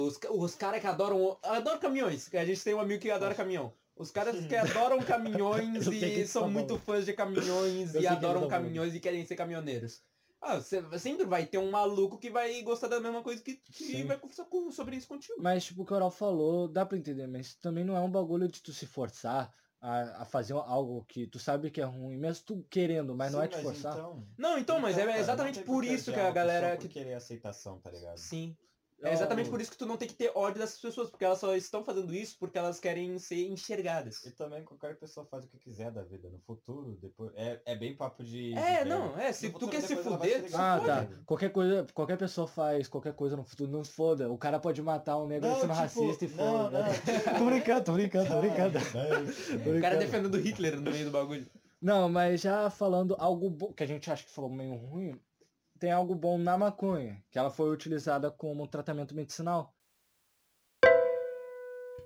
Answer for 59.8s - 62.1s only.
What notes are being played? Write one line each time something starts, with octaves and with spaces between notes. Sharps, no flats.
B4 C5 E5